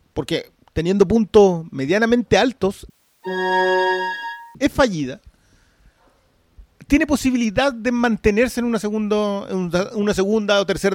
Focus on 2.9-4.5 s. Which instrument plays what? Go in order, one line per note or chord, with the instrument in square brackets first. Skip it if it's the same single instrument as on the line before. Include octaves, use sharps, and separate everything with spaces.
[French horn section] F#3 F#4 [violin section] A#5 G#6